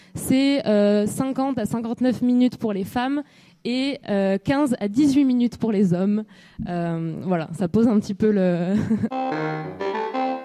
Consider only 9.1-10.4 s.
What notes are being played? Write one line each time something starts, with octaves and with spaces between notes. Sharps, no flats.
C4
D#3
F#2
G3
A3
C4